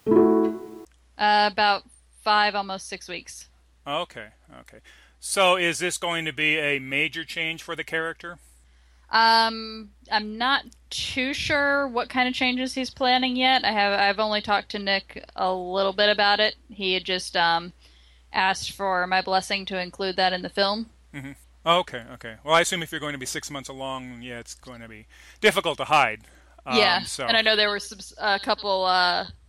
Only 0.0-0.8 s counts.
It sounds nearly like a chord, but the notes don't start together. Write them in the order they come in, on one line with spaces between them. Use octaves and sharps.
A3 E4 F#4